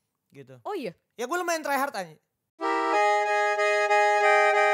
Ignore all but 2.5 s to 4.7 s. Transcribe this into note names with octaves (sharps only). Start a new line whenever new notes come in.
E4 G4 A#4 E5
G#4 D#5 G#5
G#4 D#5 G#5
G#4 D#5 G#5
G#4 D#5 G#5
G#4 D#5 G5
G#4 D#5 G5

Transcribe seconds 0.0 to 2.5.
Gitu. Oh iya. Ya gue lumayan tryhard aja.